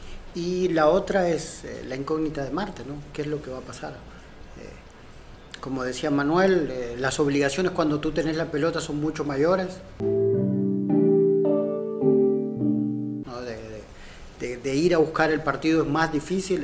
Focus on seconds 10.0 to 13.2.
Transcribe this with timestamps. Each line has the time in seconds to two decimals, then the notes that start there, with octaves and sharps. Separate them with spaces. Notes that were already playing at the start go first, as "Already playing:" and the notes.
Already playing: A2 F3 A3 E4 G4
10.33 C3 G3 D4
10.89 E3 A3 D4 G4
11.45 A3 D4 A4 D5
12.01 D3 A3 C4 G4
12.56 B2 A3 D4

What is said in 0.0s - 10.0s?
y la otra es eh, la incógnita de Marte, ¿no? ¿Qué es lo que va a pasar? Eh, como decía Manuel, eh, las obligaciones cuando tú tenés la pelota son mucho mayores,